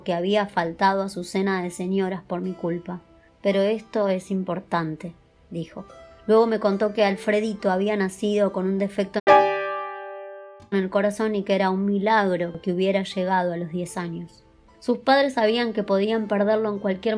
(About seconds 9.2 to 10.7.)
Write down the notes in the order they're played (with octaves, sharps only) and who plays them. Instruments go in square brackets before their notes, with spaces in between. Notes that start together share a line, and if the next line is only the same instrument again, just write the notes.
[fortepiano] G4 D5 G#5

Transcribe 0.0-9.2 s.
que había faltado a su cena de señoras por mi culpa. Pero esto es importante, dijo. Luego me contó que Alfredito había nacido con un defecto